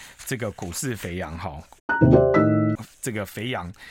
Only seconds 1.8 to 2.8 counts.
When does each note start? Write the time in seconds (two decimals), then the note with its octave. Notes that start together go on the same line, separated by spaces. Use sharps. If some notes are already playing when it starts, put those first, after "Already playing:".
1.89 A#5 F#6
2.01 D#2 C3 D#3
2.13 G4 C5 D5 E5
2.34 A2 D#3 D#5 E6 B6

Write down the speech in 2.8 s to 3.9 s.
这个肥羊，